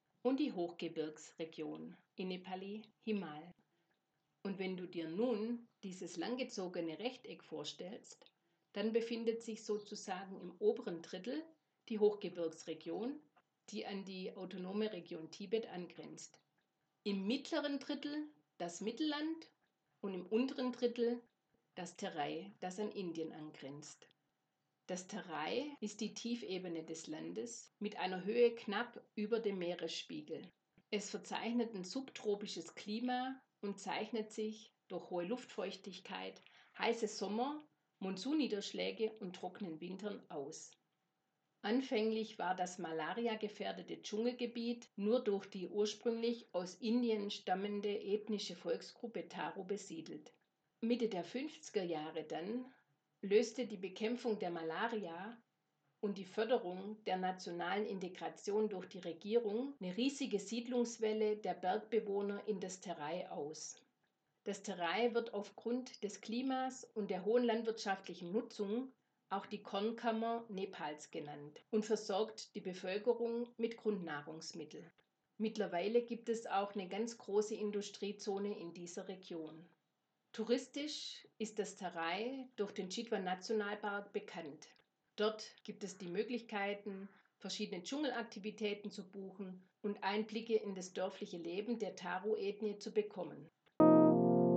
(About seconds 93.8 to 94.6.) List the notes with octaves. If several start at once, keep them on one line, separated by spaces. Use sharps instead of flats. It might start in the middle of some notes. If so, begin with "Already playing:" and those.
Already playing: C3 F3 A#3 D#4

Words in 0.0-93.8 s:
und die Hochgebirgsregion, in Nepali Himal. Und wenn du dir nun dieses langgezogene Rechteck vorstellst, dann befindet sich sozusagen im oberen Drittel die Hochgebirgsregion, die an die autonome Region Tibet angrenzt. Im mittleren Drittel das Mittelland und im unteren Drittel das Terai, das an Indien angrenzt. Das Terai ist die Tiefebene des Landes mit einer Höhe knapp über dem Meeresspiegel. Es verzeichnet ein subtropisches Klima und zeichnet sich durch hohe Luftfeuchtigkeit, heiße Sommer, Monsunniederschläge und trockenen Wintern aus. Anfänglich war das malariagefährdete Dschungelgebiet nur durch die ursprünglich aus Indien stammende ethnische Volksgruppe Taro besiedelt. Mitte der 50er Jahre dann löste die Bekämpfung der Malaria und die Förderung der nationalen Integration durch die Regierung eine riesige Siedlungswelle der Bergbewohner in das Terai aus. Das Terai wird aufgrund des Klimas und der hohen landwirtschaftlichen Nutzung auch die Kornkammer Nepals genannt, und versorgt die Bevölkerung mit Grundnahrungsmitteln. Mittlerweile gibt es auch eine ganz große Industriezone in dieser Region. Touristisch ist das Tarai durch den Chitwan Nationalpark bekannt. Dort gibt es die Möglichkeiten, verschiedene Dschungelaktivitäten zu buchen und Einblicke in das dörfliche Leben der Taro-Ethnie zu bekommen.